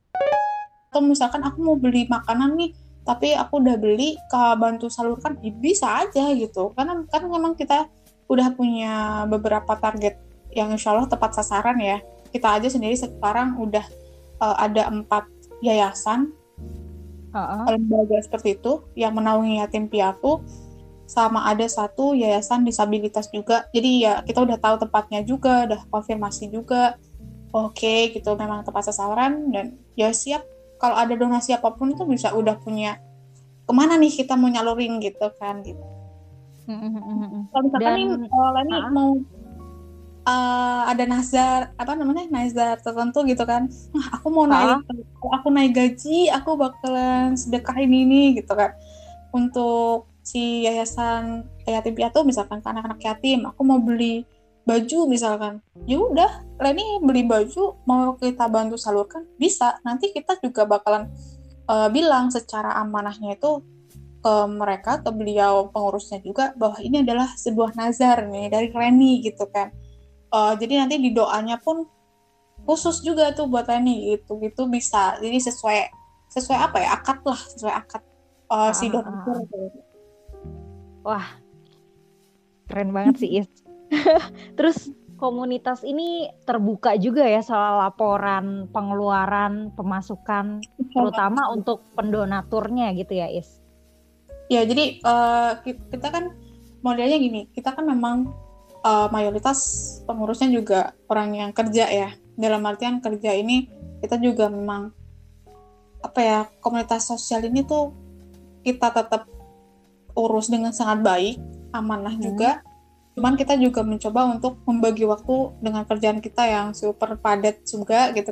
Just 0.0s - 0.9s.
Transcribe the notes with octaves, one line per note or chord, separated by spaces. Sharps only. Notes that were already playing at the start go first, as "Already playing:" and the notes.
F#5
C#5
D5
G#5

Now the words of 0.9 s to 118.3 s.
Atau misalkan aku mau beli makanan nih tapi aku udah beli ke bantu salurkan ya bisa aja gitu. Karena kan memang kita udah punya beberapa target yang insya Allah tepat sasaran ya kita aja sendiri sekarang udah uh, ada empat yayasan uh-uh. lembaga seperti itu yang menaungi yatim piatu sama ada satu yayasan disabilitas juga jadi ya kita udah tahu tempatnya juga udah konfirmasi juga oke okay, gitu memang tepat sasaran dan ya siap kalau ada donasi apa pun itu bisa udah punya ke mana nih kita mau nyalurin gitu kan gitu hmm, kalau misalkan dan, nih uh, Lani uh-huh. mau uh, ada nazar apa namanya nazar tertentu gitu kan. Wah, aku mau naik kalau aku naik gaji aku bakalan sedekahin ini gitu kan. Untuk si yayasan yatim piatu misalkan ke anak-anak yatim aku mau beli baju misalkan. Ya udah Leni beli baju mau kita bantu salurkan? Bisa. Nanti kita juga bakalan uh, bilang secara amanahnya itu ke mereka ke beliau pengurusnya juga bahwa ini adalah sebuah nazar nih dari Reni gitu kan uh, jadi nanti di doanya pun khusus juga tuh buat Reni gitu gitu bisa. Jadi sesuai sesuai apa ya? Akad lah sesuai akad uh, si ah, donatur ah. gitu. wah keren banget sih Is. Terus komunitas ini terbuka juga ya soal laporan pengeluaran pemasukan terutama untuk pendonaturnya gitu ya Is. Ya jadi uh, kita kan modelnya gini. Kita kan memang uh, mayoritas pengurusnya juga orang yang kerja ya. Dalam artian kerja ini kita juga memang apa ya komunitas sosial ini tuh kita tetap urus dengan sangat baik, amanah hmm. juga. Cuman kita juga mencoba untuk membagi waktu dengan kerjaan kita yang super padat juga gitu